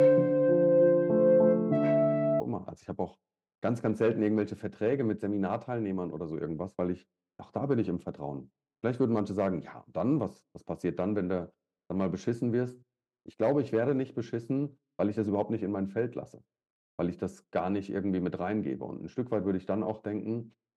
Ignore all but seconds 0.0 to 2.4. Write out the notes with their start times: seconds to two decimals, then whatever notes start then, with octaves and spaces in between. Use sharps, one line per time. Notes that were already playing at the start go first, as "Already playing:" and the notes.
Already playing: D3 C5
0.17 D3
0.48 F3
0.79 F3
1.10 A3
1.40 A3
1.71 D3 E5